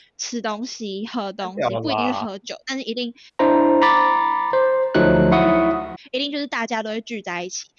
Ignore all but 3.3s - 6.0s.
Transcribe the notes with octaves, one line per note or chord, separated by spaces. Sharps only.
D4 E4 C5 A#5
A#5 B5 D6 A6
C5
D2 F3 F#3 A3 D#4 F#6
E4 E5 F#5 C#6 D#6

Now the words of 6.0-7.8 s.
一定就是大家都会聚在一起。